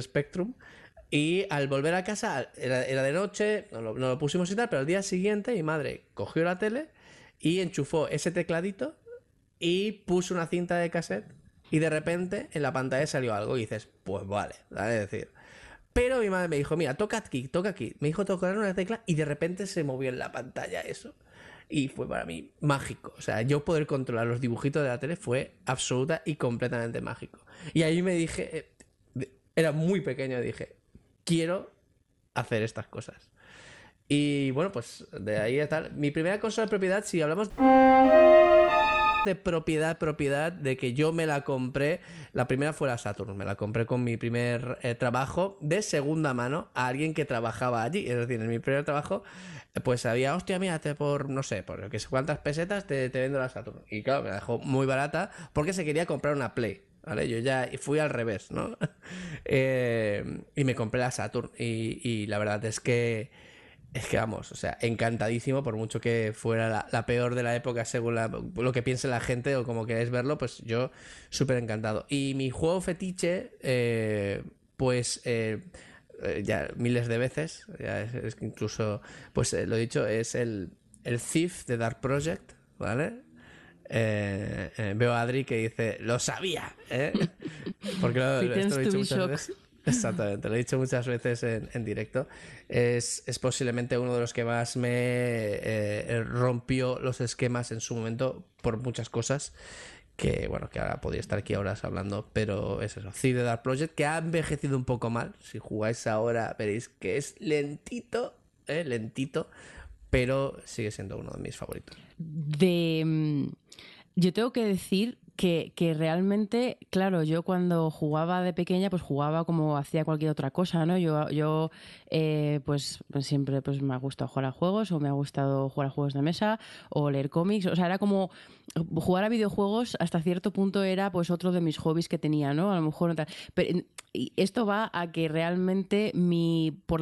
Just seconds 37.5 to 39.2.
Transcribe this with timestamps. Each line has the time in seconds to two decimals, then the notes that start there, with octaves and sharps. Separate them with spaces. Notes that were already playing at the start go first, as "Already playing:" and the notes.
37.60 C4
38.07 F4 D#5
38.70 A5 D#6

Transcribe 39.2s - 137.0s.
de propiedad, propiedad, de que yo me la compré, la primera fue la Saturn. Me la compré con mi primer eh, trabajo de segunda mano a alguien que trabajaba allí. Es decir, en mi primer trabajo, pues había, hostia, mírate por, no sé, por que sé cuántas pesetas te, te vendo la Saturn. Y claro, me la dejó muy barata porque se quería comprar una Play. ¿Vale? Yo ya fui al revés, ¿no? eh, y me compré la Saturn. Y, la verdad es que. Es que vamos, o sea, encantadísimo, por mucho que fuera la, la peor de la época según la, lo que piense la gente o como queréis verlo, pues yo súper encantado. Y mi juego fetiche, eh, pues eh, ya miles de veces, ya es, es incluso, pues eh, lo he dicho, es el, el Thief de Dark Project, ¿vale? Eh, eh, veo a Adri que dice, lo sabía, ¿eh? Porque lo, esto lo he dicho muchas veces. Exactamente, lo he dicho muchas veces en, directo. Es, posiblemente uno de los que más me eh, rompió los esquemas en su momento por muchas cosas. Que bueno, que ahora podría estar aquí horas hablando, pero es eso. Cid de Dark Project, que ha envejecido un poco mal. Si jugáis ahora, veréis que es lentito, eh, lentito, pero sigue siendo uno de mis favoritos. De. Mm, yo tengo que decir que, que, realmente, claro, yo cuando jugaba de pequeña, pues jugaba como hacía cualquier otra cosa, ¿no? Yo, yo eh, pues siempre pues me ha gustado jugar a juegos, o me ha gustado jugar a juegos de mesa, o leer cómics, o sea, era como jugar a videojuegos hasta cierto punto era pues otro de mis hobbies que tenía, ¿no? A lo mejor pero esto va a que realmente mi, por